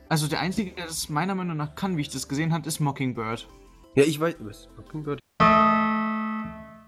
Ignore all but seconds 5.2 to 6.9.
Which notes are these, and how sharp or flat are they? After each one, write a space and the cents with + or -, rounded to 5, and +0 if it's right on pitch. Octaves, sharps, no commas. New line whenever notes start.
A3 -15 D#5 +0